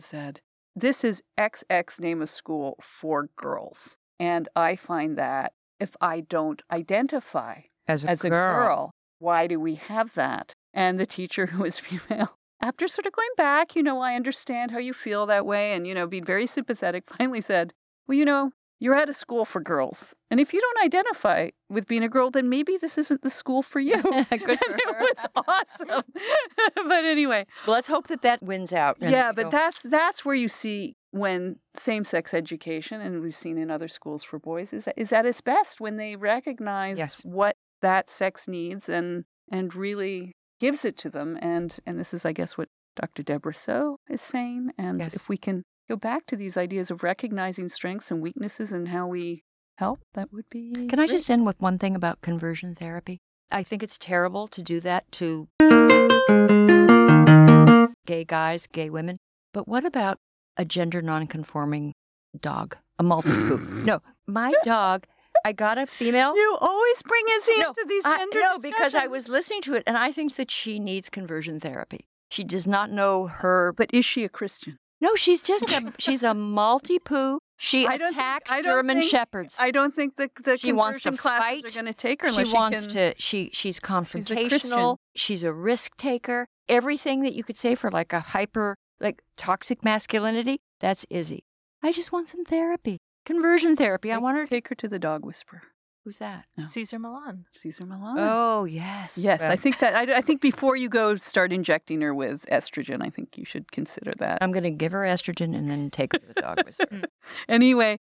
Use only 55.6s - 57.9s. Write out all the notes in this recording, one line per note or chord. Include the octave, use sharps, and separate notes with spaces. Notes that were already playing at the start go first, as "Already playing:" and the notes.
Already playing: D#4
A#3
C5
C5
G#3
G#3
F4
A#3
D#3
D#3
A#3
A#3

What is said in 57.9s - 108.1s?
gay guys, gay women. But what about a gender nonconforming dog, a Maltipoo? no, my dog. I got a female. You always bring Izzy No, into these I- gender no, because I was listening to it, and I think that she needs conversion therapy. She does not know her. But is she a Christian? No, she's just a she's a Maltipoo. She I think- attacks don't German think- shepherds. I don't think the the She wants to fight. are going to take her she wants can, to she she's confrontational she's a risk taker everything that you could say for like a hyper like toxic masculinity that's izzy i just want some therapy conversion therapy i want her to take her to the dog whisperer. Who's that? No. Cesar Millan. Cesar Millan. Oh, yes. Yes, Well, I think that. I, I think before you go start injecting her with estrogen, I think you should consider that. I'm going to give her estrogen and then take her to the dog whisperer. Mm. Anyway,